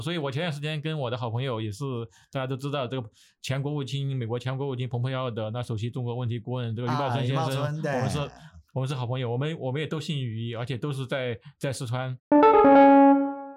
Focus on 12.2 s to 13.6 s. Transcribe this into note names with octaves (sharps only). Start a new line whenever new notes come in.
D4
A4
G#4
C#4
C#4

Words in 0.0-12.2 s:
所以我前段时间跟我的好朋友也是，大家都知道这个前国务卿，美国前国务卿蓬佩奥的那首席中国问题顾问这个俞宝春先生，我们是我们是好朋友，我们我们也都姓于，而且都是在在四川。